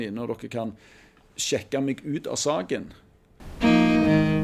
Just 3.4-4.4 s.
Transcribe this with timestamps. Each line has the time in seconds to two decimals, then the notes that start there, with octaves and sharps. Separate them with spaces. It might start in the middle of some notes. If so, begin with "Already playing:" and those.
3.61 F3 A#3 D#4
4.03 G#2 D#3